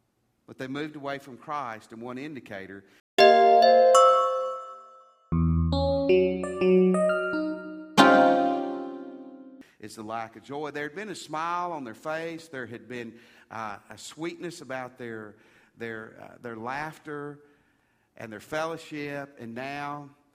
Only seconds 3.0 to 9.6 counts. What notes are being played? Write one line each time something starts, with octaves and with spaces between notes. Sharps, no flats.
A#3 G4 D#5 F5
C5 E5
C#6 E6
E2
C#4
F#3
D5
F#3
D#5
F6
D#4
C4 C#4 D#4 F4 G4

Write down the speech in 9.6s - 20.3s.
is the lack of joy. There had been a smile on their face, there had been uh, a sweetness about their their, uh, their laughter and their fellowship, and now,